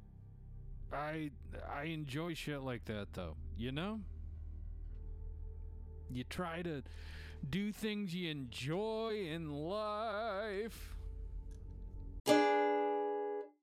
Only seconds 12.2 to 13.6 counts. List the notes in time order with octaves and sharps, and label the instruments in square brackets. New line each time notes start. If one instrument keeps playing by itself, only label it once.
[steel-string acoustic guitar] D4 G#4 B4